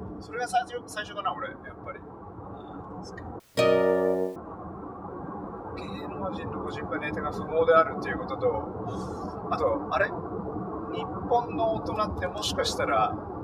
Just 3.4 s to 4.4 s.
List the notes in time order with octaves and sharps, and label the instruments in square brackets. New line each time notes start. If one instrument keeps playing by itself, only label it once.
[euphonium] F#2 [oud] A#4 D#5 [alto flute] D5